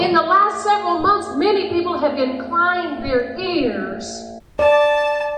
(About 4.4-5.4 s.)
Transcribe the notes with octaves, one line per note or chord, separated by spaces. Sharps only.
D5 A5